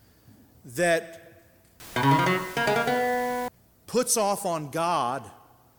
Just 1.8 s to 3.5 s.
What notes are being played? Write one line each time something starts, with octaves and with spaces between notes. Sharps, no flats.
B2
C#3
D#3
F3
F#3
A#3
G#3
A#3
B3